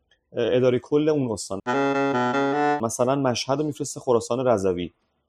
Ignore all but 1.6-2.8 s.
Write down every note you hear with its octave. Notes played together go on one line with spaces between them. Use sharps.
B2
C#3
C#3
B2
C#3
D3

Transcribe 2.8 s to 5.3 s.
مثلا مشهد رو میفرسته خراسان رضوی.